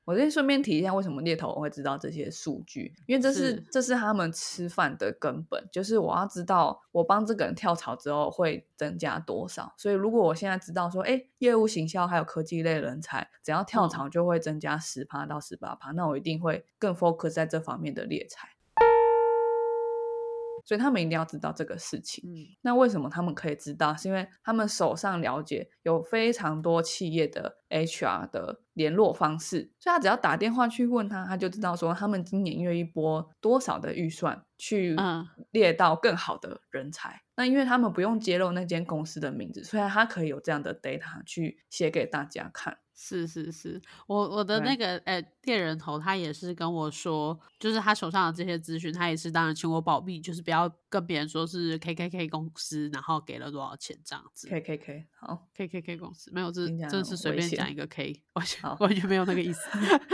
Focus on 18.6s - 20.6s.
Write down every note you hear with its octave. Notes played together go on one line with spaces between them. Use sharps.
A#4 A5